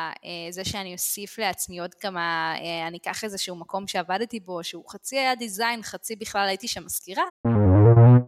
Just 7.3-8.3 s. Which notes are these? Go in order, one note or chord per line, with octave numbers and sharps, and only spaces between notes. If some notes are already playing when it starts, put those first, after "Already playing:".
A#2
G#2
F#2
G#2
A#2
A#2
B2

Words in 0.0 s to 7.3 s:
זה שאני אוסיף לעצמי עוד כמה, אני אקח איזשהו מקום שעבדתי בו, שהוא חצי היה דיזיין, חצי בכלל הייתי שם מזכירה,